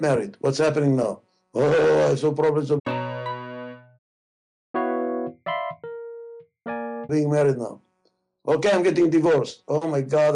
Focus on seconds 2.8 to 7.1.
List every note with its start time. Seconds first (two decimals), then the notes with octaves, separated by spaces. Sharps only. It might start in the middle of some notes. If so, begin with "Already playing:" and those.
2.86 B2 C#5 A5 A#5
3.26 B5
4.74 B3 E4 F#4 B4 C#5 F5
5.46 D5 E5 F5 B5 C6
5.84 A#4
6.66 A#3 A#4 D5 G#5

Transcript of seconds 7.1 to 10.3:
being married now. Okay, I'm getting divorced. Oh my God,